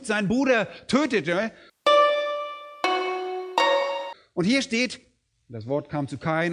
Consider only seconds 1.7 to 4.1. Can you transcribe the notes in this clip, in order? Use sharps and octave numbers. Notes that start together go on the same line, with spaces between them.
D5
F#4
C#5 A#5